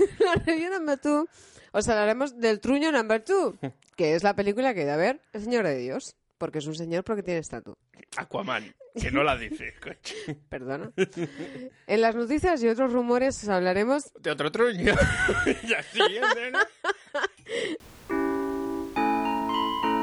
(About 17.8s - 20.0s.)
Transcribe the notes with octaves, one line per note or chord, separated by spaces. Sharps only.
C#4 E4 G4
A3 C#4 E4 A4 G#5
A#5
C6
B5
A3 C#4 E4 A4 A#5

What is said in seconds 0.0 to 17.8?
la review number two os hablaremos del truño number two, que es la película que a ver El Señor de Dios, porque es un señor porque tiene estatus. Aquaman, que no la dice. Perdona. En las noticias y otros rumores os hablaremos De otro truño. ya siguiente, ¿no?